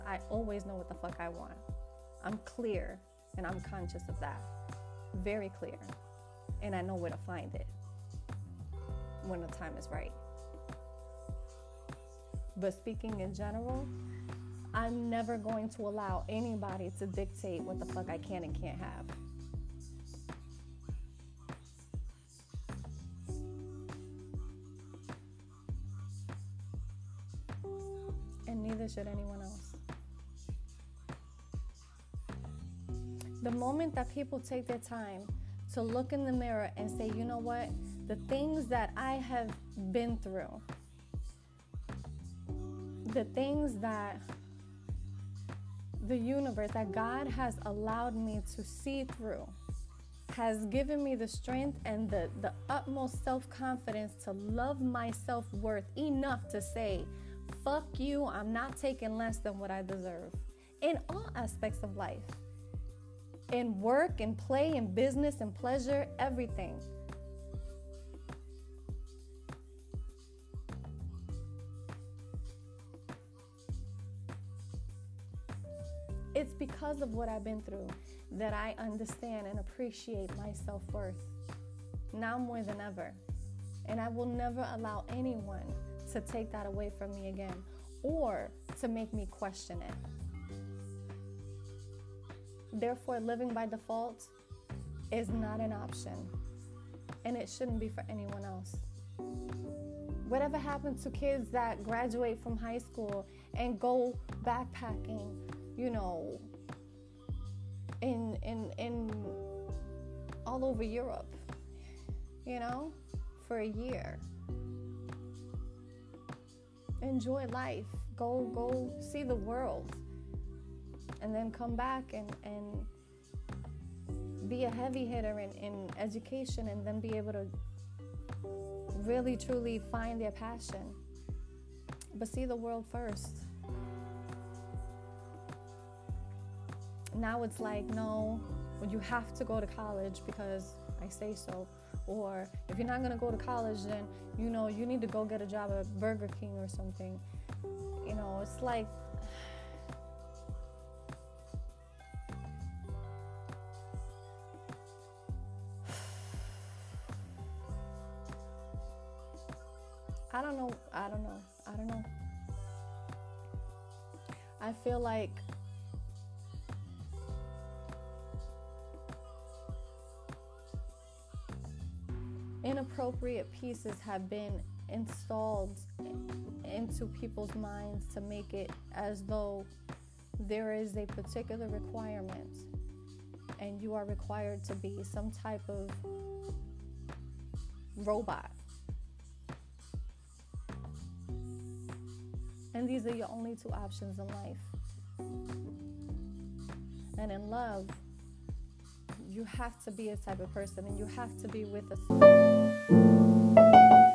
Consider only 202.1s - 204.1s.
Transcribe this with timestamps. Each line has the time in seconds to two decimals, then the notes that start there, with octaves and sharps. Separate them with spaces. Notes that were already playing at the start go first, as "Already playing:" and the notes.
Already playing: A2 F3 A3 C4
202.21 D5
202.89 A2 F3 A#3
203.57 E5
203.73 F#5
203.91 F#5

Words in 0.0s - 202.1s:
I always know what the fuck I want. I'm clear and I'm conscious of that. Very clear. And I know where to find it when the time is right. But speaking in general, I'm never going to allow anybody to dictate what the fuck I can and can't have. And neither should anyone else. The moment that people take their time to look in the mirror and say, you know what, the things that I have been through, the things that the universe, that God has allowed me to see through, has given me the strength and the, the utmost self confidence to love my self worth enough to say, fuck you, I'm not taking less than what I deserve. In all aspects of life. In work and play and business and pleasure, everything. It's because of what I've been through that I understand and appreciate my self worth now more than ever. And I will never allow anyone to take that away from me again or to make me question it. Therefore, living by default is not an option, and it shouldn't be for anyone else. Whatever happens to kids that graduate from high school and go backpacking, you know, in in in all over Europe, you know, for a year. enjoy life. Go go see the world. And then come back and, and be a heavy hitter in, in education and then be able to really truly find their passion. But see the world first. Now it's like, no, you have to go to college because I say so. Or if you're not gonna go to college, then you know you need to go get a job at Burger King or something. You know, it's like I don't know. I don't know. I don't know. I feel like inappropriate pieces have been installed into people's minds to make it as though there is a particular requirement and you are required to be some type of robot. And these are your only two options in life. And in love, you have to be a type of person and you have to be with a